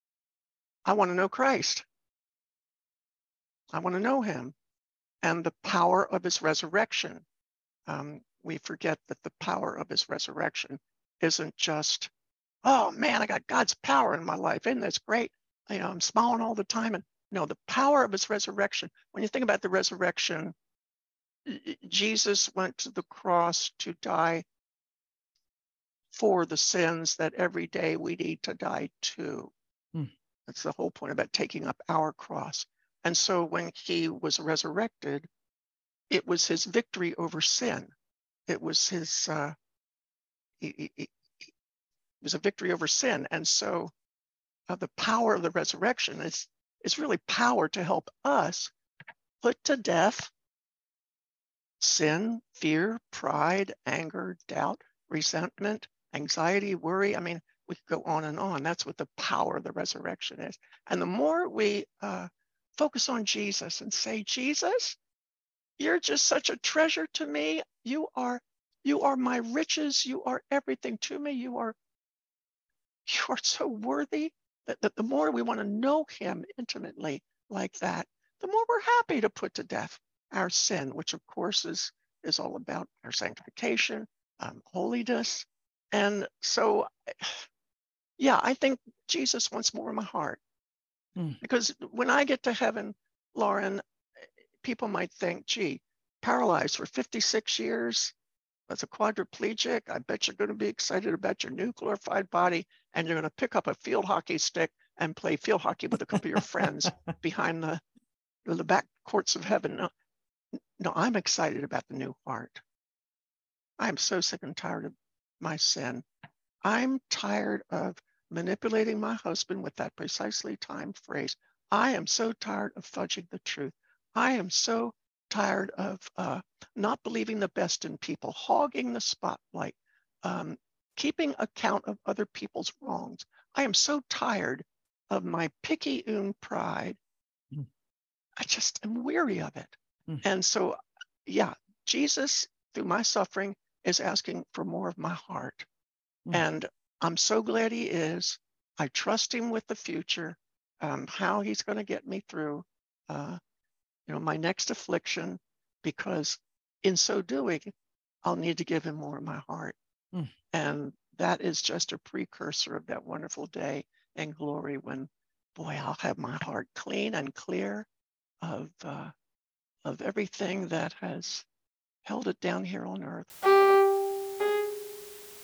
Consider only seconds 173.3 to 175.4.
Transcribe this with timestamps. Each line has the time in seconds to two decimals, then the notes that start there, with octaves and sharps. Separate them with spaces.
173.44 G4
174.40 G#4